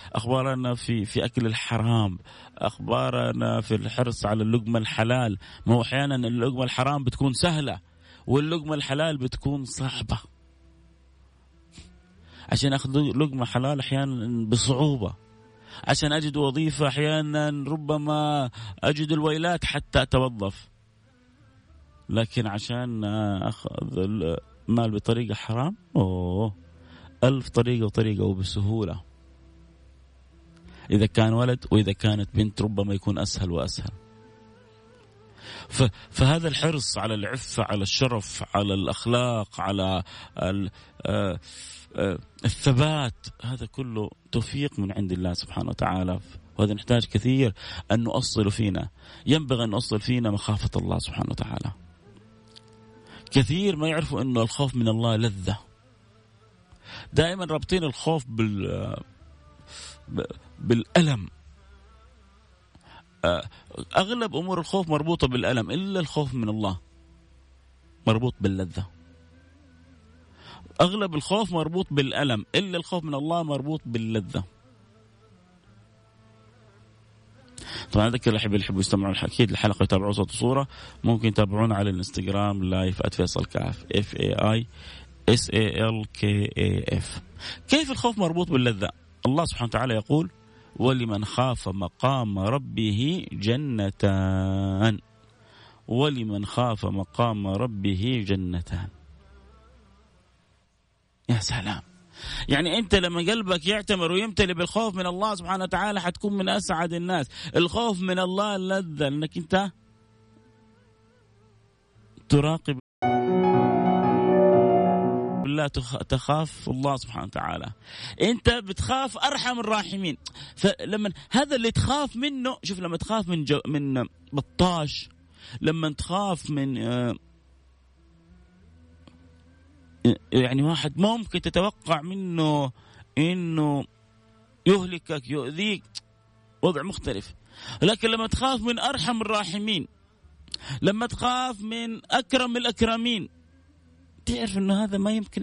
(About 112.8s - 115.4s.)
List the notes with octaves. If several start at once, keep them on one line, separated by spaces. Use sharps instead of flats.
B2 F#5
F#3
G#5
B2 F#5
F5
F#3
F#5
B2 G#5
F#3 D5
B2 F5
F5
F#3
G#5
B2
F#3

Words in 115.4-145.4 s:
الله تخاف الله سبحانه وتعالى. انت بتخاف أرحم الراحمين. فلما هذا اللي تخاف منه شوف لما تخاف من جو من بطاش لما تخاف من آه، يعني واحد ممكن تتوقع منه إنه يهلكك يؤذيك. وضع مختلف. لكن لما تخاف من أرحم الراحمين لما تخاف من أكرم الأكرمين تعرف إنه هذا ما يمكن